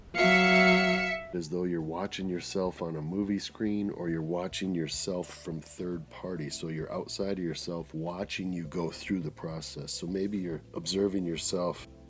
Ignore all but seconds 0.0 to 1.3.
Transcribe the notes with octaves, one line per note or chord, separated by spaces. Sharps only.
F#3 E5 F5 C#7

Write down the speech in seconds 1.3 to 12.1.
as though you're watching yourself on a movie screen or you're watching yourself from third party. So you're outside of yourself watching you go through the process. So maybe you're observing yourself